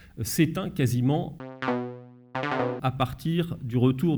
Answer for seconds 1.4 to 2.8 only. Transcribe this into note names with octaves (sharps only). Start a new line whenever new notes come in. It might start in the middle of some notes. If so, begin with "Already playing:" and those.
Already playing: C3
C3
B2
C3
D3
C3
B2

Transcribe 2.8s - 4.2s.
à partir du retour